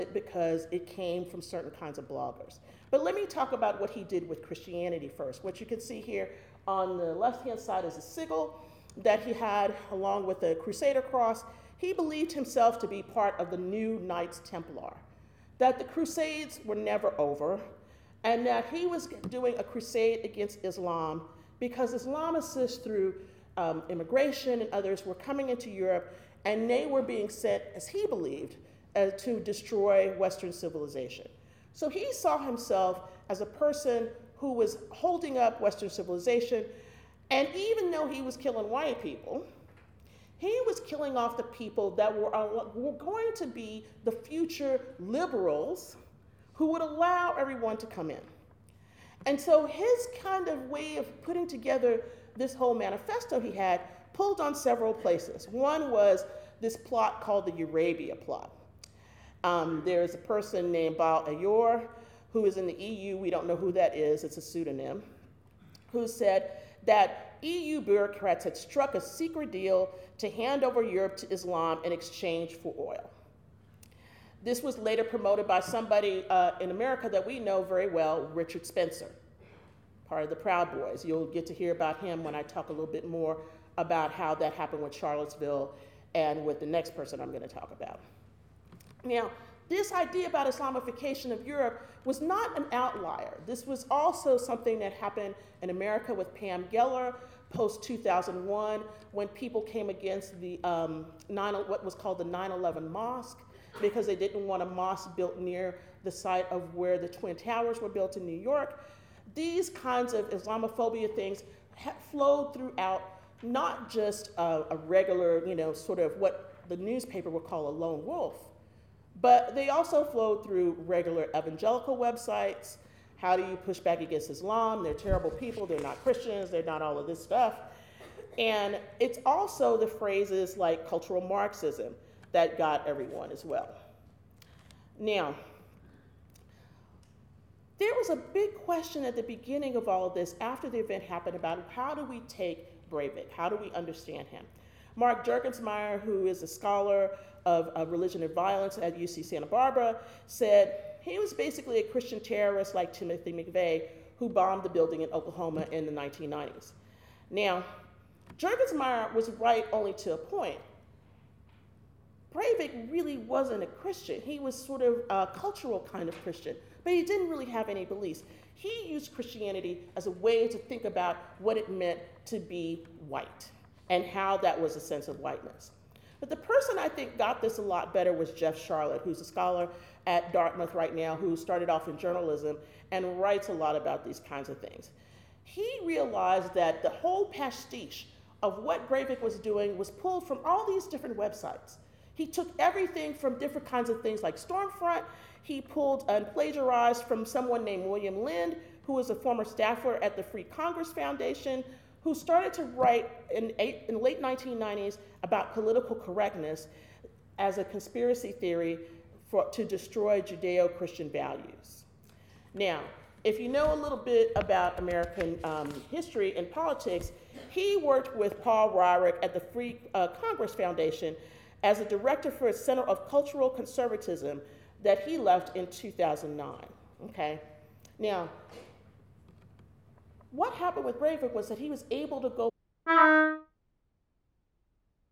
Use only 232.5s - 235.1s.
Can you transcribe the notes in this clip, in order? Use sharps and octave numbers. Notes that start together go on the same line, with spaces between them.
E4
D#4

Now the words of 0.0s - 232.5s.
it because it came from certain kinds of bloggers. But let me talk about what he did with Christianity first. What you can see here on the left hand side is a sigil that he had along with the Crusader cross he believed himself to be part of the new Knights Templar, that the Crusades were never over, and that he was doing a crusade against Islam because Islamicists, through um, immigration and others, were coming into Europe and they were being sent, as he believed, uh, to destroy Western civilization. So he saw himself as a person who was holding up Western civilization, and even though he was killing white people, he was killing off the people that were, uh, were going to be the future liberals who would allow everyone to come in. And so his kind of way of putting together this whole manifesto he had pulled on several places. One was this plot called the Eurabia plot. Um, there's a person named Bat Ye'or who is in the EU, we don't know who that is, it's a pseudonym, who said that EU bureaucrats had struck a secret deal to hand over Europe to Islam in exchange for oil. This was later promoted by somebody uh, in America that we know very well, Richard Spencer, part of the Proud Boys. You'll get to hear about him when I talk a little bit more about how that happened with Charlottesville and with the next person I'm going to talk about. Now, this idea about Islamification of Europe was not an outlier. This was also something that happened in America with Pam Geller post 2001 when people came against the um, 9, what was called the 9 11 mosque because they didn't want a mosque built near the site of where the Twin Towers were built in New York. These kinds of Islamophobia things have flowed throughout not just a, a regular, you know, sort of what the newspaper would call a lone wolf but they also flowed through regular evangelical websites. How do you push back against Islam? They're terrible people. They're not Christians. They're not all of this stuff. And it's also the phrases like cultural Marxism that got everyone as well. Now, there was a big question at the beginning of all of this after the event happened about how do we take Breivik? How do we understand him? Mark Juergensmeyer, who is a scholar of, of religion and violence at UC Santa Barbara, said he was basically a Christian terrorist like Timothy McVeigh, who bombed the building in Oklahoma in the 1990s. Now, Juergensmeyer was right only to a point. Breivik really wasn't a Christian. He was sort of a cultural kind of Christian, but he didn't really have any beliefs. He used Christianity as a way to think about what it meant to be white and how that was a sense of whiteness. But the person I think got this a lot better was Jeff Sharlet, who's a scholar at Dartmouth right now, who started off in journalism and writes a lot about these kinds of things. He realized that the whole pastiche of what Breivik was doing was pulled from all these different websites. He took everything from different kinds of things like Stormfront. He pulled and plagiarized from someone named William Lind, who was a former staffer at the Free Congress Foundation, who started to write in, eight, in late 1990s about political correctness as a conspiracy theory for, to destroy Judeo Christian values. Now, if you know a little bit about American um, history and politics, he worked with Paul Weyrich at the Free uh, Congress Foundation as a director for a Center of Cultural Conservatism that he left in 2009. Okay? Now, what happened with Breivik was that he was able to go